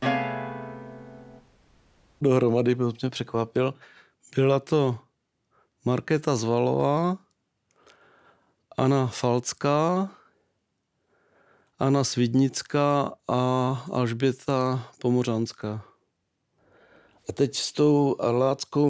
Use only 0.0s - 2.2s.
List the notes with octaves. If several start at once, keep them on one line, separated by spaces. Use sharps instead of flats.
C3 A3 B3 G#4 C#5 F5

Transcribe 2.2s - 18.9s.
dohromady, byl mě překvapil. Byla to Markéta Zvalová, Anna Falcká, Anna Svidnická a Alžběta Pomořanská. A teď s tou Arláckou